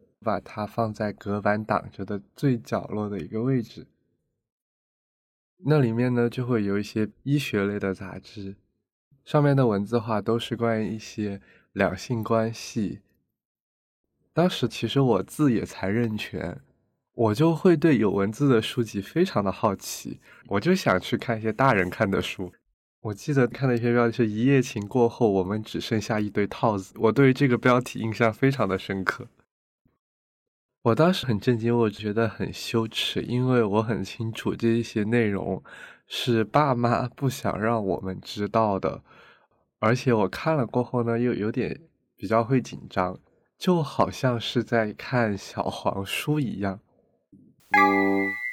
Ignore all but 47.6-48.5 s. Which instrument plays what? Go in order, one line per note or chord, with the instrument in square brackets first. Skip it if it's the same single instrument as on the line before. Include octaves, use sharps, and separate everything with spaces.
[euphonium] G2 [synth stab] G#5 D6 [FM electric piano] B6 C7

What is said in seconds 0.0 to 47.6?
把它放在隔板挡着的最角落的一个位置。那里面呢就会有一些医学类的杂志，上面的文字话都是关于一些两性关系。当时其实我字也才认全。我就会对有文字的书籍非常的好奇，我就想去看一些大人看的书。我记得看的一篇标题是“一夜情过后，我们只剩下一堆套子”，我对这个标题印象非常的深刻。我当时很震惊，我觉得很羞耻，因为我很清楚这一些内容是爸妈不想让我们知道的，而且我看了过后呢，又有点比较会紧张，就好像是在看小黄书一样。